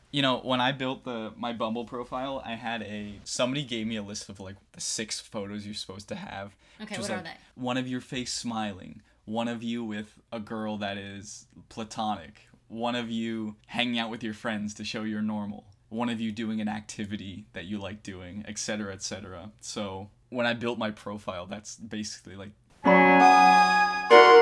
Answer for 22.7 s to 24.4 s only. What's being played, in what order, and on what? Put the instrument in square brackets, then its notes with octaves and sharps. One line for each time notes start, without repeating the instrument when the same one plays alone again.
[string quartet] F#3 [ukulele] C#4 D5 B5 [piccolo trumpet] G#5
[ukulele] F#5 [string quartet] D#6
[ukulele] E4 F#4 D5 [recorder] A#4 [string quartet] F#5 [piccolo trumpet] C6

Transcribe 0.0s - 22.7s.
You know, when I built the my Bumble profile, I had a somebody gave me a list of like the six photos you're supposed to have. Okay, what are they? One of your face smiling, one of you with a girl that is platonic, one of you hanging out with your friends to show you're normal, one of you doing an activity that you like doing, etc., etc. So when I built my profile, that's basically like